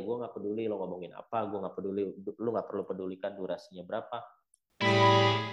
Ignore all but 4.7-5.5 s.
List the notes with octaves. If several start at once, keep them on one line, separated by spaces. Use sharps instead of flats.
A2 G3 E4 G#4 B5